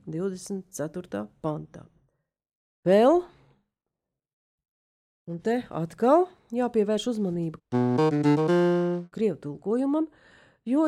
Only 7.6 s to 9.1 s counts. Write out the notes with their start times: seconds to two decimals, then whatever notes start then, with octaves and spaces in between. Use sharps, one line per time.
7.73 B2
7.97 D#3
8.11 D3
8.23 D3
8.36 D#3
8.48 F3